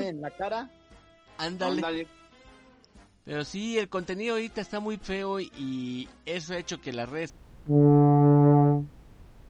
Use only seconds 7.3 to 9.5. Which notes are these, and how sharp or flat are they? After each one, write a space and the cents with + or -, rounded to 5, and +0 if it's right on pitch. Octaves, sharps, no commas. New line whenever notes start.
D3 -20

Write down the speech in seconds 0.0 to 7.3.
en la cara. Ándale. Ándale. Pero sí, el contenido ahorita está muy feo y eso ha hecho que las redes